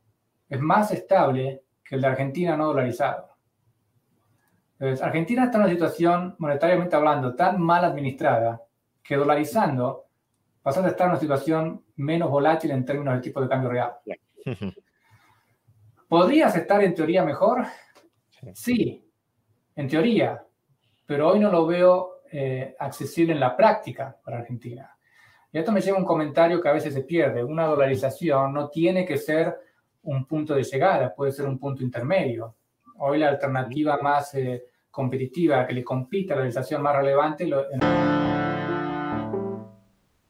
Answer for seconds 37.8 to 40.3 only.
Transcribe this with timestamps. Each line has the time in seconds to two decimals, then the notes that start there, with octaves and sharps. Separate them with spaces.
37.81 A2 D3 F3
38.03 D4
38.25 A2
38.46 F4
38.68 F4
38.89 D4
39.12 A2
39.33 G3